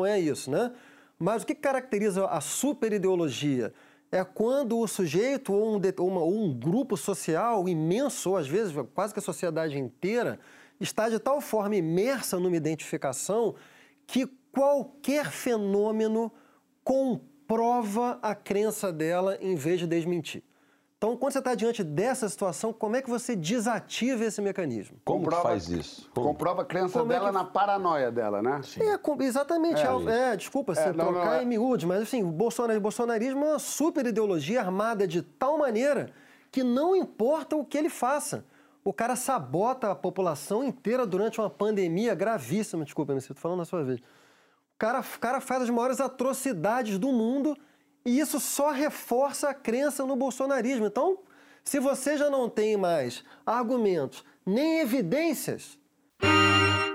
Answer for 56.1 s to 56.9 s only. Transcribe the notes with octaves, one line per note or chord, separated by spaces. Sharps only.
G2 D#4 G4 F6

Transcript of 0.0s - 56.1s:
é isso, né? Mas o que caracteriza a superideologia? É quando o sujeito ou um, uma, ou um grupo social imenso, ou às vezes quase que a sociedade inteira, está de tal forma imersa numa identificação que qualquer fenômeno com prova a crença dela em vez de desmentir. Então, quando você está diante dessa situação, como é que você desativa esse mecanismo? Como comprova, faz isso? Como? Comprova a crença Como é dela que... na paranoia dela, né? Sim. É, exatamente. É, é desculpa, assim, não, trocar não, é... em miúdos, mas assim, o bolsonarismo é uma super ideologia armada de tal maneira que não importa o que ele faça. O cara sabota a população inteira durante uma pandemia gravíssima. Desculpa, me estou falando na sua vez cara, o cara faz as maiores atrocidades do mundo e isso só reforça a crença no bolsonarismo. Então, se você já não tem mais argumentos nem evidências